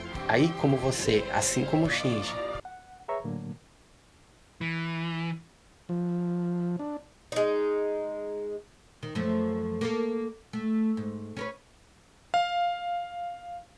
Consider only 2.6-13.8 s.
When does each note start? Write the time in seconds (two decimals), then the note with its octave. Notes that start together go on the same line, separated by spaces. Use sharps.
2.65 F#5
3.08 G#4 B4 C#5 E5 A#5 C#6
3.24 A2 D3 F#3 A#3
4.61 E3
5.89 F3
6.79 D4
7.32 G#3 D#4
9.03 D#3
9.15 F#2 F3 A3
9.81 A#3 A4
10.53 A3
10.97 G#2
11.37 C#4 A#4 B4
12.34 F5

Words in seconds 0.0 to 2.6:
Aí, como você, assim como o Shinji,